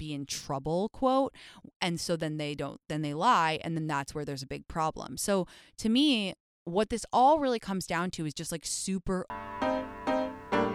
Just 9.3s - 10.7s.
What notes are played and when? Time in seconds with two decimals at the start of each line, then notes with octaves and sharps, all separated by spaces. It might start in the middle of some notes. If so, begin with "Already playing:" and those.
Already playing: G2 A3
9.62 C4 D#4
10.07 C4 D#4
10.52 A2 G3 A#3 D4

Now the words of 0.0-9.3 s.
be in trouble, quote. And so then they don't, then they lie, and then that's where there's a big problem. So to me, what this all really comes down to is just like super